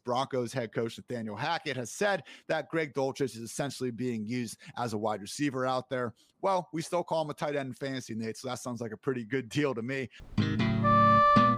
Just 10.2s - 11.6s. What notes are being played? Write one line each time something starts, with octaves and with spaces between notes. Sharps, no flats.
G#2 C3 D#3
A2 C#3 F#3
D5
A#2 G#3 B3